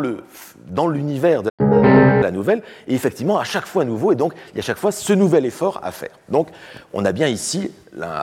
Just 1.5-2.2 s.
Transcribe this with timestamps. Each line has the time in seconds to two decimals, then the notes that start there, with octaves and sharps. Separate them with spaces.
1.60 C#2 G#4
1.72 A#4
1.83 C3 G3 G#4
1.95 A#4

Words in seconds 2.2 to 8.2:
la nouvelle est effectivement à chaque fois nouveau et donc il y a à chaque fois ce nouvel effort à faire. Donc on a bien ici un